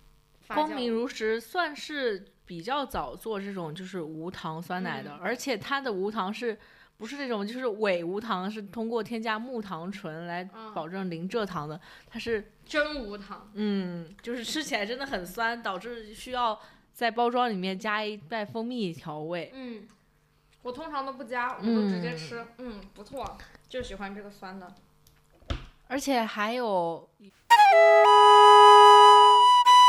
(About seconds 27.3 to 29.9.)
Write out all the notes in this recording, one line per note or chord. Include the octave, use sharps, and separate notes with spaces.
A#5
G#5
G5
G#4 E5
B5
B5